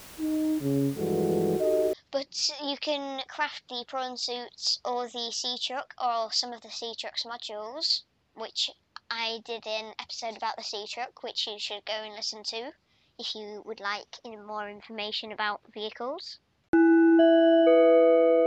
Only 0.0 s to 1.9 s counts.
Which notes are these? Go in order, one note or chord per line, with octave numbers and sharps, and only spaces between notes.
D#4
C#3
G2 E3 F3 G#3 F#4 A4
D#4 F#4 G4 A4 D#5